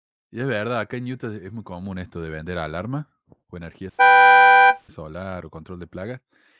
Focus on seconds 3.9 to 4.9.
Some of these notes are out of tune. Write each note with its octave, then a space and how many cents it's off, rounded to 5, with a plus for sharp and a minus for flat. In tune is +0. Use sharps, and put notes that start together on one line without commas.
B4 +0 G5 +0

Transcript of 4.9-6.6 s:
solar o control de plagas.